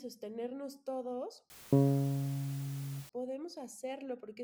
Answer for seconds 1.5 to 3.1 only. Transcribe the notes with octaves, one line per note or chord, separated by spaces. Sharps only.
C#3